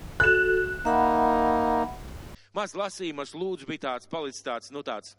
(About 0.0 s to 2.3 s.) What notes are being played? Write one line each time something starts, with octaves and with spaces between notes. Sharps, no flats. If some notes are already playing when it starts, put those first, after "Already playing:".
F#4 A4 F#6 E7
A#3 D#4 E5 F#5 B5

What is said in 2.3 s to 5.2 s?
Maz lasīju, maz lūdzu, bija tāds palicis tāds, nu tāds